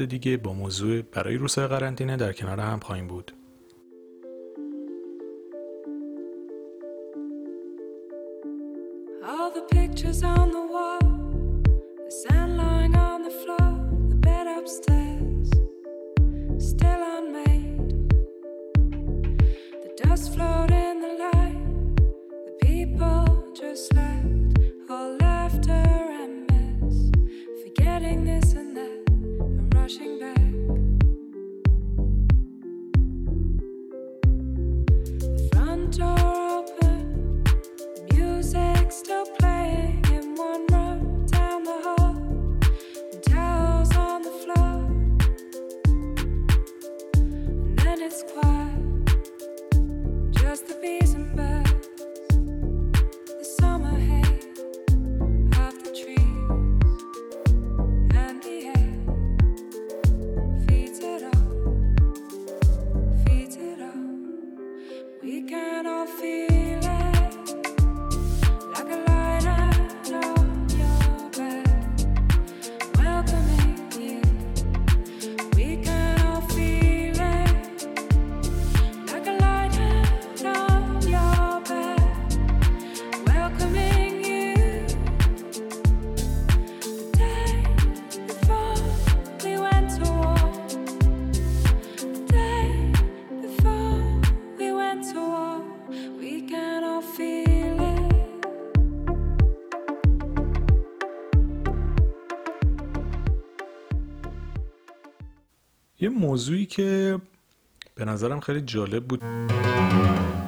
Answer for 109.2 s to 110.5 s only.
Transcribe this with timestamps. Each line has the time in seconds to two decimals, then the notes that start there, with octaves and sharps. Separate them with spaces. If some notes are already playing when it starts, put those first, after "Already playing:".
Already playing: A#2
109.49 B2
109.64 B2
109.77 F#2
109.90 F#2
110.04 F2
110.16 E2